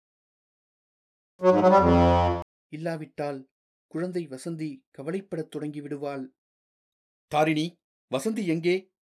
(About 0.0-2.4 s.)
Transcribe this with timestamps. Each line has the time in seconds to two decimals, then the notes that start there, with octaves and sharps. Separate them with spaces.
1.42 F#3
1.51 G#2
1.60 F#3
1.70 G3
1.79 F2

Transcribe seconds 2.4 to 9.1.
இல்லாவிட்டால் குழந்தை வசந்தி கவலைப்படத் தொடங்கி விடுவாள் தாரிணி வசந்தி எங்கே?